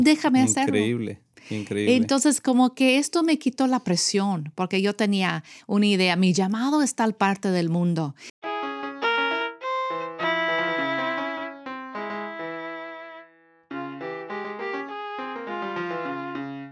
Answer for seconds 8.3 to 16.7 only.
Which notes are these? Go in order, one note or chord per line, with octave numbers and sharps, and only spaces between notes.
E4 G#4
C#4
C#4
A#3 A#4
C#4
E4
C5
E3
F3 E4
E3
F3
E3
C#3
C4
C#4
C#4
C4
G#3 E4
G#3
E3
C#3 F4
E3 G4
G#3 G4
G#3
A#3 G4
C#4
G#4
C4
A#3
G#3 F4
G3
F3
E3
C#3
C#3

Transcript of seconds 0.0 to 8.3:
Déjame hacerlo. Increíble, increíble. Entonces, como que esto me quitó la presión, porque yo tenía una idea, mi llamado es tal parte del mundo,